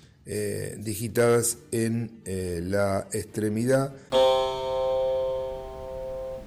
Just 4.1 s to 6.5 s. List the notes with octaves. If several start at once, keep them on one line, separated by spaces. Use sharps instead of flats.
C3 C4